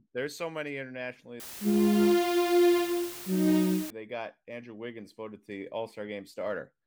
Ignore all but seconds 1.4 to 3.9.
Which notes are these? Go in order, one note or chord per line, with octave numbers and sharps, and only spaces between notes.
G#3 F4
F#3 D#4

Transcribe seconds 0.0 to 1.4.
There's so many internationally.